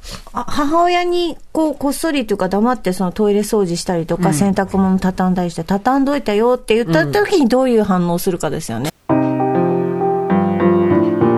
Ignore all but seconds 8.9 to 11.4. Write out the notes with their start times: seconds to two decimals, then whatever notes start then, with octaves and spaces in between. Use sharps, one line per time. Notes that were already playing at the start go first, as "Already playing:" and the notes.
9.09 C3 D#4
9.40 G4
9.55 F3
9.70 G4
10.01 G4
10.30 G2 F3
10.60 G2 F3
10.90 A2 D4
11.21 A#2 G4